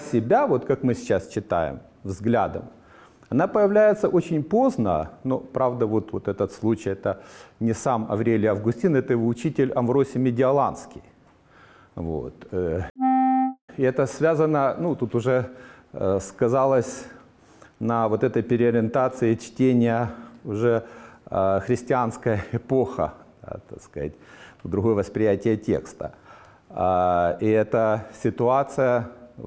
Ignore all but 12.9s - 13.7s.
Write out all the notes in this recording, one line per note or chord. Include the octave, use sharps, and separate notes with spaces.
C4